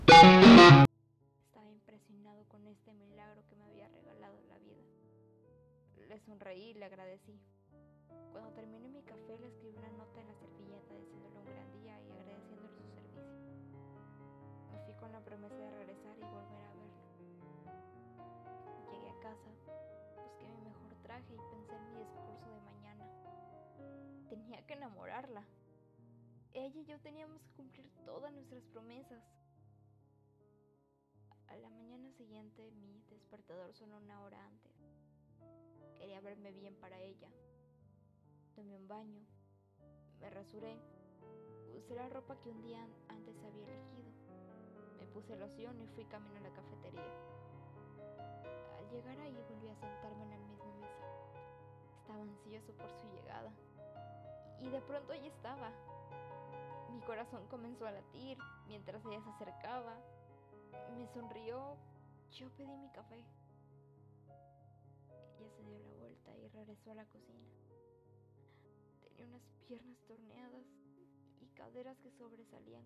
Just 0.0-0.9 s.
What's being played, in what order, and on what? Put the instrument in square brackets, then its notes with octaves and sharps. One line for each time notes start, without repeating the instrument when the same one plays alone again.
[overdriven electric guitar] B4 G#5
F#3
G3 A#3
F4 C5
C#3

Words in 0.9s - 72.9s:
Estaba impresionado con este milagro que me había regalado la vida. Le sonreí y le agradecí. Cuando terminé mi café le escribí una nota en la servilleta deseándole un gran día y agradeciéndole su servicio. Me fui con la promesa de regresar y volver a verla. Llegué a casa, busqué mi mejor traje y pensé en mi discurso de mañana. Tenía que enamorarla. Ella y yo teníamos que cumplir todas nuestras promesas. A la mañana siguiente mi despertador sonó una hora antes. Quería verme bien para ella, tomé un baño, me rasuré, usé la ropa que un día antes había elegido, me puse loción y fui camino a la cafetería. Al llegar ahí volví a sentarme en la misma mesa. Estaba ansioso por su llegada. Y de pronto allí estaba. Mi corazón comenzó a latir mientras ella se acercaba. Me sonrió. Yo pedí mi café. Ella se dio la vuelta y regresó a la cocina. Tenía unas piernas torneadas y caderas que sobresalían